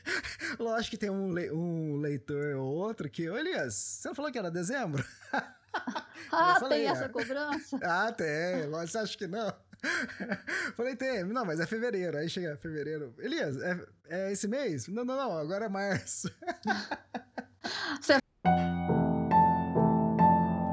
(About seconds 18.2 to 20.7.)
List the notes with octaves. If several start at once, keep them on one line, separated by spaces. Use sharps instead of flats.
F2 F#5
C3 E3 A3
F2 A5
C3 E3 A3
F2 A5